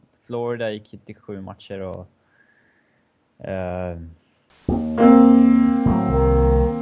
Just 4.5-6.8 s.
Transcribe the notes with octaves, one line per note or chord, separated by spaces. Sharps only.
D#2
A#3 C4
A2 D#3 F#3
C2 D#3